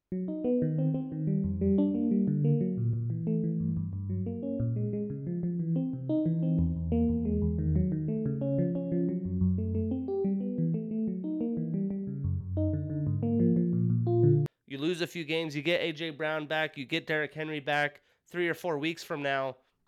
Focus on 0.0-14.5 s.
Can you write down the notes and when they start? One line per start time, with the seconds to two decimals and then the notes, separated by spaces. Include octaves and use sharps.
0.12 F#3
0.28 D#4
0.44 B3
0.62 D#3
0.78 C4
0.94 C4
1.12 D#3
1.27 G3
1.44 F2
1.61 G3
1.78 D4
1.94 A#3
2.11 G3
2.27 D3
2.44 A#3
2.61 F#3
2.77 A#2
2.93 A#2
3.10 E3
3.27 A3
3.44 E3
3.60 G2
3.77 G2
3.93 G2
4.10 F#3
4.26 A#3
4.43 C#4
4.60 A#2
4.76 G#3
4.93 G#3
5.10 C#3
5.27 F3
5.43 F3
5.59 E3
5.76 C4
5.93 C3
6.09 D#4
6.26 E3
6.43 C4
6.59 E2
6.76 E2
6.92 A#3
7.09 E2
7.25 G#3
7.42 E2
7.58 D#3
7.76 F#3
7.92 D#3
8.08 A3
8.26 C#3
8.41 C#4
8.58 F3
8.75 C#4
8.92 F3
9.09 F#3
9.25 F#2
9.41 F#2
9.58 A3
9.75 A3
9.91 C4
10.08 G4
10.24 G3
10.41 B3
10.58 E3
10.74 A3
10.91 A3
11.08 F#3
11.24 D#4
11.41 A#3
11.57 E3
11.74 G3
11.90 G3
12.07 C#3
12.24 F#2
12.40 F#2
12.57 D#4
12.73 D3
12.90 D3
13.07 G#2
13.23 A#3
13.40 F3
13.56 F3
13.73 A#2
13.90 A#2
14.07 F4
14.23 D3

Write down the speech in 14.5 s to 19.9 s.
You lose a few games, you get AJ Brown back, you get Derrick Henry back three or four weeks from now